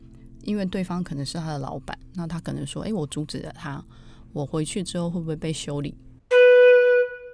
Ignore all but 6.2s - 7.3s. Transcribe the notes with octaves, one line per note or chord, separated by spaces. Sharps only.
B4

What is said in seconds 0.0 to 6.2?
因为对方可能是他的老板，那他可能说：“哎，我阻止了他，我回去之后会不会被修理，